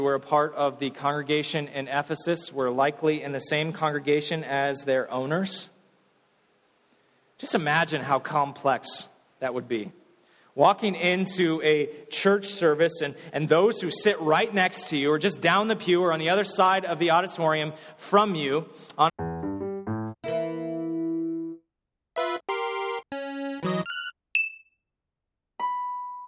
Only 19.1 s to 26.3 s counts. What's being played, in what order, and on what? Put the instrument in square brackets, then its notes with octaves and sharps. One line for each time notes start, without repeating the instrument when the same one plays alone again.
[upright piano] E2
G2
G3
A2
[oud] E3 A#3 E4
[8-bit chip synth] F4 B4 E5
G4 A#4 C6
C#4
E3 F#3 D#5
F6 F#6
[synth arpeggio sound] E7
[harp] B5